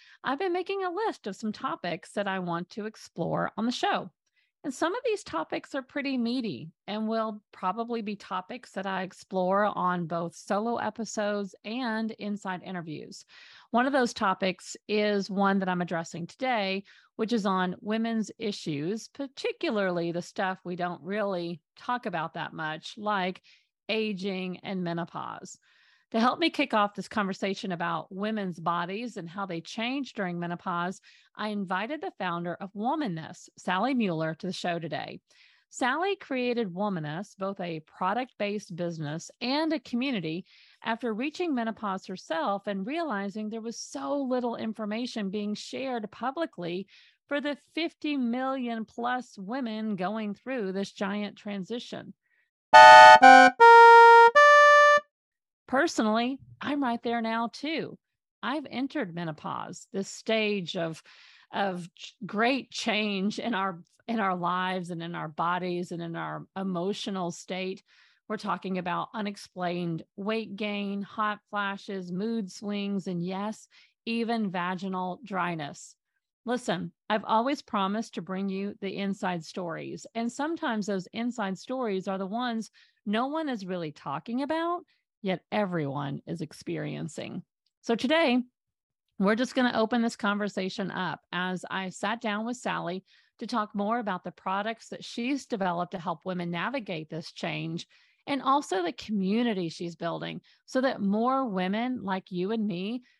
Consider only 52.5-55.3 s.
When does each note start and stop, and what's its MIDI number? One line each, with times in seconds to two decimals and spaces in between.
52.74 53.15 75
52.74 53.15 78
52.74 53.15 81
53.22 53.47 60
53.22 53.47 78
53.22 53.47 79
53.60 54.27 70
54.36 54.97 74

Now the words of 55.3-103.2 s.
Personally, I'm right there now too. I've entered menopause, this stage of of great change in our in our lives and in our bodies and in our emotional state. We're talking about unexplained weight gain, hot flashes, mood swings, and yes, even vaginal dryness. Listen, I've always promised to bring you the inside stories. And sometimes those inside stories are the ones no one is really talking about, yet everyone is experiencing. So today, we're just going to open this conversation up as I sat down with Sally to talk more about the products that she's developed to help women navigate this change and also the community she's building so that more women like you and me